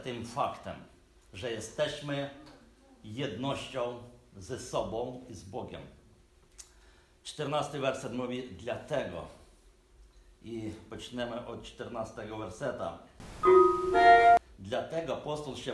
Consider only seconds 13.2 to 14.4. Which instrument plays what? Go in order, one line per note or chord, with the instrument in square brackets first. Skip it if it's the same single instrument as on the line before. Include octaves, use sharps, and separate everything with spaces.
[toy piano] F4 F#4 D#6
[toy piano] D#4 [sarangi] A#4 [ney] F5